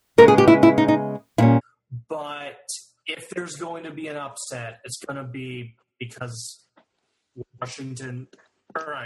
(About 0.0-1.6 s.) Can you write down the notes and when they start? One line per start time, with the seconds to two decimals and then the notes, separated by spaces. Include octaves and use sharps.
0.18 C#3 G#3 B3 A#4
0.28 G#4
0.38 G4
0.48 E4
0.63 E4
0.78 D#4
0.88 D#4
1.38 A#2 G3 C#4 E4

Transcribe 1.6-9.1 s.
But if there's going to be an upset, it's going to be because Washington, or uh,